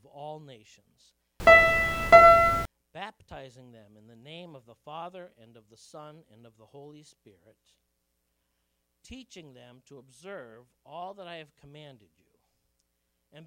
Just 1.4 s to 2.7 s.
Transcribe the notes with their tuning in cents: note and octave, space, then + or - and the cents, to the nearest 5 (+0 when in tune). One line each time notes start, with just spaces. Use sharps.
E5 +5
E5 +35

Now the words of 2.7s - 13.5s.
baptizing them in the name of the Father, and of the Son, and of the Holy Spirit, teaching them to observe all that I have commanded you. And